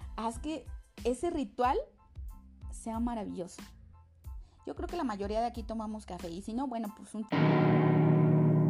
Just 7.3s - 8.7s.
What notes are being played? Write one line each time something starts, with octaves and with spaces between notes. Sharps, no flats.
A#2 D3 D#3 F#3 C#4 D#4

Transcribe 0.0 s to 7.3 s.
haz que ese ritual sea maravilloso. Yo creo que la mayoría de aquí tomamos café y si no, bueno, pues un